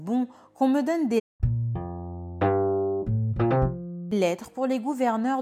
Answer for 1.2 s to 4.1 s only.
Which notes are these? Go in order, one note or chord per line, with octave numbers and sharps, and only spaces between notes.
A#2
F2
G2
A2
A2
A#2
C3
F3